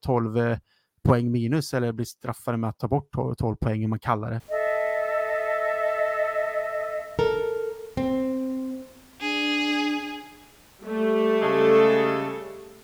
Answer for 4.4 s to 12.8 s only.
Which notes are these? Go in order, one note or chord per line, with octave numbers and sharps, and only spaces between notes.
A4 D#5 E5
A4 A#4
C4
D4 G#4
G3 A3
C#3 G#3 A4